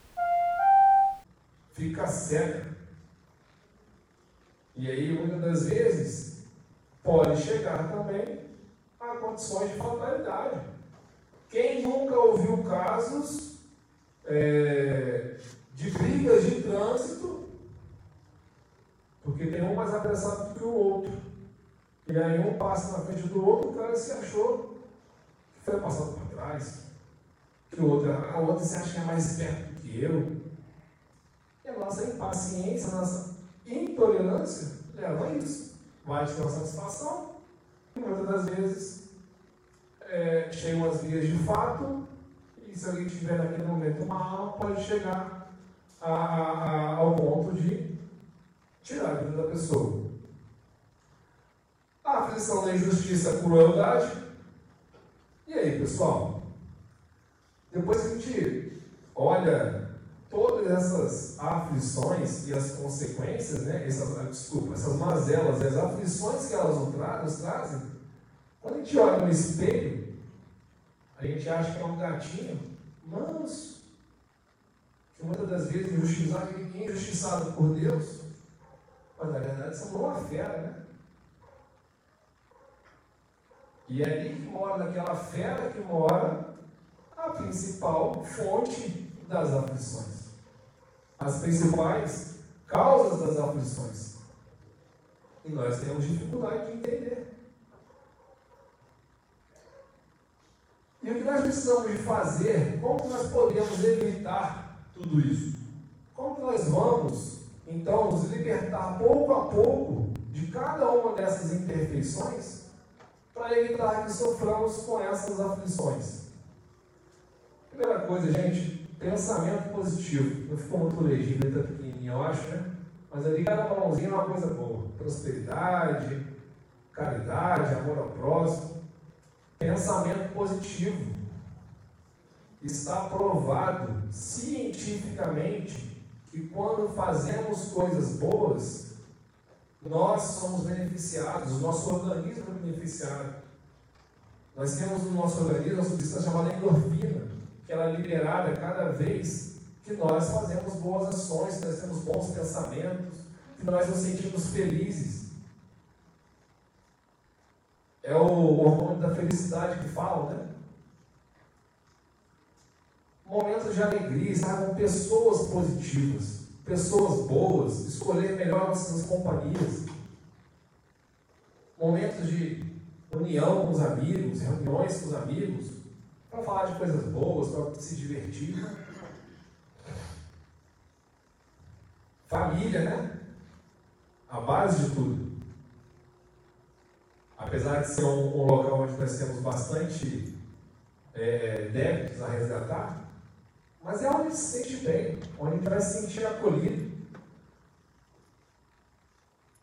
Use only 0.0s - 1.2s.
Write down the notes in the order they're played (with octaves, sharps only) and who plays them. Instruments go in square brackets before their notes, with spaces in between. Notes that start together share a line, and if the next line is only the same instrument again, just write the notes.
[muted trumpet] F5
G5